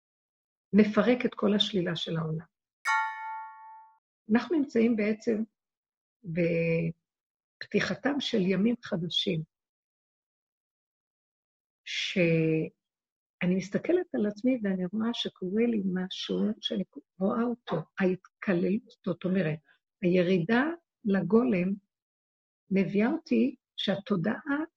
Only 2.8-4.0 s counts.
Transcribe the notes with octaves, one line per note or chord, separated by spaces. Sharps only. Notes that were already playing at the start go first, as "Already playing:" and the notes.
A5 C#6 F6 A6 A#6 C#7